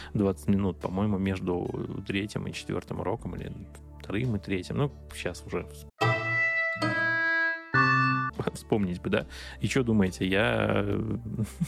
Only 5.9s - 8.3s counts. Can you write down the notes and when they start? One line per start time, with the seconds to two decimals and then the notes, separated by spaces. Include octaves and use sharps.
6.01 E4 G4 E5 C6 E7
6.82 D#4 E4
7.74 C3 A5 C#6 D6 F#6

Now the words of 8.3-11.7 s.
вспомнить бы, да. И что думаете, я